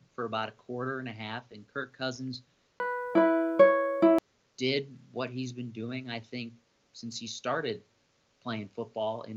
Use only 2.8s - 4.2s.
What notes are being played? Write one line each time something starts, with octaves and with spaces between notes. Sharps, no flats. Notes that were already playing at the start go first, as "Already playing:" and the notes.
Already playing: B4
E4 B4
C#5
E4